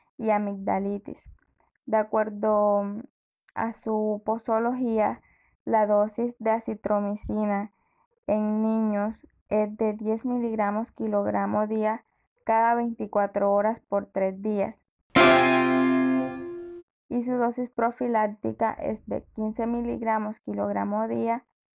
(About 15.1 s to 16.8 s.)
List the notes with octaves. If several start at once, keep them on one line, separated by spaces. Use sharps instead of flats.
C3 C4 F4 C5 E5 G5 G#5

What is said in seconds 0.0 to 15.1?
y amigdalitis. De acuerdo a su posología, la dosis de acitromicina en niños es de 10 miligramos kilogramo día cada 24 horas por 3 días